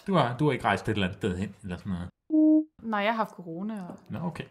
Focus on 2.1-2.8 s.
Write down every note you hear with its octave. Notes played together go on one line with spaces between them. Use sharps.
D#4